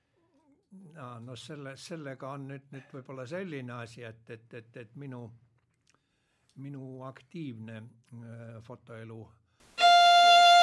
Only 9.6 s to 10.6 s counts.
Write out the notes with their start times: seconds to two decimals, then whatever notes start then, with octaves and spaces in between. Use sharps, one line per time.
9.79 F5